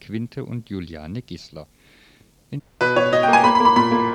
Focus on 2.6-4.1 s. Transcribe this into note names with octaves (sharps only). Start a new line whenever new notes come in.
B2 B4
B2 C#5
B2 D#5
G5
A#3
G#5
A#3 B5
B5
A#3
B5
A#2 B5
A#3